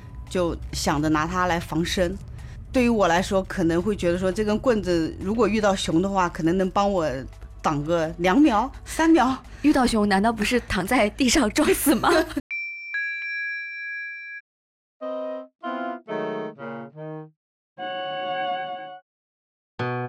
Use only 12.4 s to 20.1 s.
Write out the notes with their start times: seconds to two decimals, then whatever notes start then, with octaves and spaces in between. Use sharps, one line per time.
12.51 D7
12.94 G#6
13.22 D7
15.02 C4 B4 D#5
15.64 B3 C4 E4 F4
16.09 D#3 F#3 G#3 A3
16.58 A#2 C#3
16.94 D#3
17.80 C#5 F#5
19.79 B2